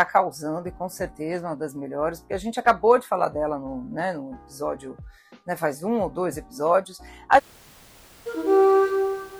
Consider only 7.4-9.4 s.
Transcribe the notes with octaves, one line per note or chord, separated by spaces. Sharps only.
A#4
E4
G4